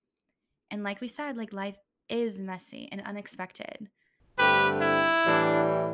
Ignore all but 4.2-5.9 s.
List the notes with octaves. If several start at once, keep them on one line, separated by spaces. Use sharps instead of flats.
G2 D3 A3 C4 G4 B4
E4
A2 E3 G3 D4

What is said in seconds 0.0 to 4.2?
And like we said, like life is messy and unexpected.